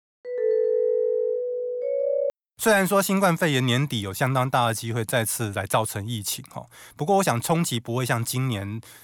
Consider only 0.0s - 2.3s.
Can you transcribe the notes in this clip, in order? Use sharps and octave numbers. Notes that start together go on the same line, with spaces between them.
B4
A4
B4
B4
C#5
D5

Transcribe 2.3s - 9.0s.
虽然说新冠肺炎年底有相当大的机会再次来造成疫情哈，不过我想冲击不会像今年。